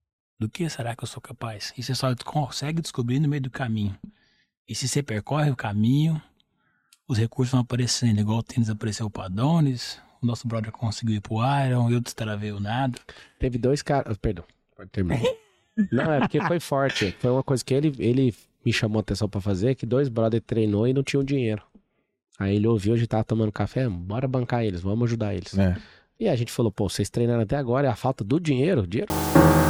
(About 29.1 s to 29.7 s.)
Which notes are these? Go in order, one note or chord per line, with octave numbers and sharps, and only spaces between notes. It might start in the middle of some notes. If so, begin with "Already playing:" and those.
Already playing: E1 E2 D#3
E1 E2 D#3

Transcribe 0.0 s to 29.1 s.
Do que será que eu sou capaz? E você só consegue descobrir no meio do caminho. E se você percorre o caminho, os recursos vão aparecendo, igual o tênis apareceu pro Adonis, o nosso brother conseguiu ir pro Iron, eu destravei o nada. Teve dois caras. Perdão, pode terminar. não, é porque foi forte. Foi uma coisa que ele, ele me chamou a atenção pra fazer, que dois brother treinou e não tinham dinheiro. Aí ele ouviu, a gente tava tomando café, bora bancar eles, vamos ajudar eles. É. E a gente falou, pô, vocês treinaram até agora, é a falta do dinheiro, dinheiro